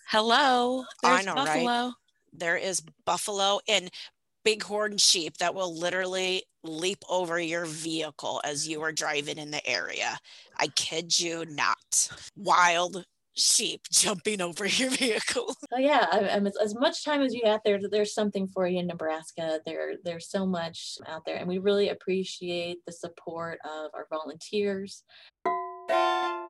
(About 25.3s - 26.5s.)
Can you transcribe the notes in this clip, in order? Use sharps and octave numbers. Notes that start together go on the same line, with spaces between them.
F#4 F5
F4 C#5 E5 F#5 A5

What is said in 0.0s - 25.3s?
Hello. There's I know, Buffalo. right? There is buffalo and bighorn sheep that will literally leap over your vehicle as you are driving in the area. I kid you not. Wild sheep jumping over your vehicle. Oh yeah, I, I, as, much time as you have there, there's something for you in Nebraska. There, there's so much out there, and we really appreciate the support of our volunteers,